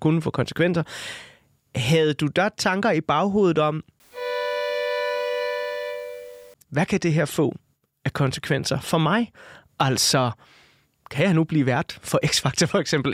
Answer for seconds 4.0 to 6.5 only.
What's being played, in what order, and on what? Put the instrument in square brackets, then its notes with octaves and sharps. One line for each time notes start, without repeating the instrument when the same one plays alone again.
[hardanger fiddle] B4 D5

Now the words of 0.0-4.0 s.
kunne få konsekvenser. Havde du der tanker i baghovedet om,